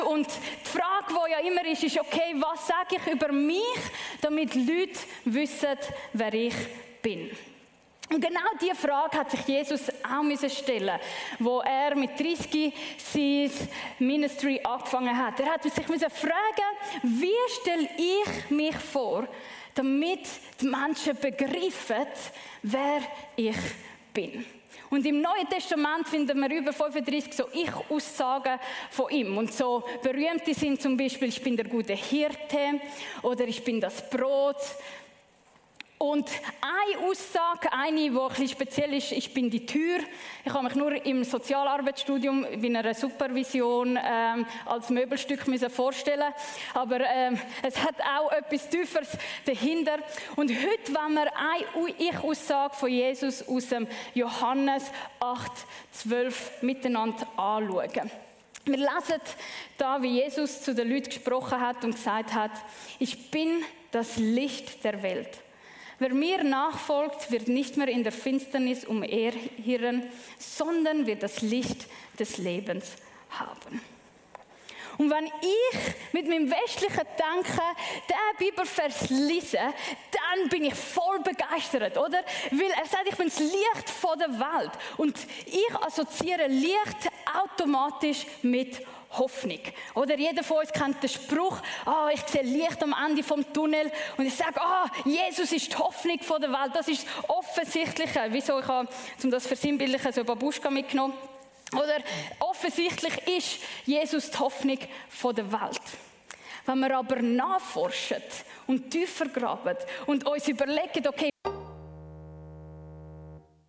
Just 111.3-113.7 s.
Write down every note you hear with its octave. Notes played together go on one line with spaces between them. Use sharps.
D#2 G4 C5 A#5